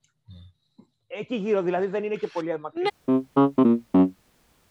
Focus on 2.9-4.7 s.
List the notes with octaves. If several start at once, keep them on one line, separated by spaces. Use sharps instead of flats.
C3
C#3
C3
A#2
F#2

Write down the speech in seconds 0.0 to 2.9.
Ναι. εκεί γύρω δηλαδή δεν είναι και πολύ μακρινό.